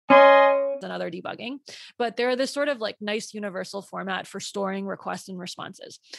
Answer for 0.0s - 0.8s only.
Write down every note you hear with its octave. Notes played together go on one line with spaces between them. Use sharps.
C#4 D#5 G#5 C6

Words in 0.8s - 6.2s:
and other debugging but they're this sort of like nice universal format for storing requests and responses.